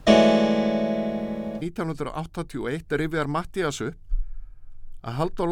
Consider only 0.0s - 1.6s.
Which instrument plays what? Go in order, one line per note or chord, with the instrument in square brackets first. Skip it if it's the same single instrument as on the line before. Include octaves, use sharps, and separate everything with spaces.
[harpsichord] E3 F#3 G#3 A3 D4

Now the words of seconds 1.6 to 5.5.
1981 rifjar Mattias upp að Haldur